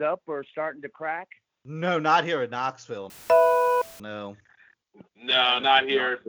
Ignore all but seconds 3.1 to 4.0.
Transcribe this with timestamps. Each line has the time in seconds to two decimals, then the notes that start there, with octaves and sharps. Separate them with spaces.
3.30 B4 E5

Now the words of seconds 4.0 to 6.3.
No. No, not here.